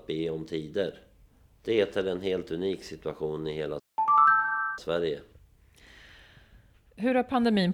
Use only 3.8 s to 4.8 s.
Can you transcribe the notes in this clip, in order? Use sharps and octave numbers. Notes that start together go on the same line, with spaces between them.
A5
D6
E6
G6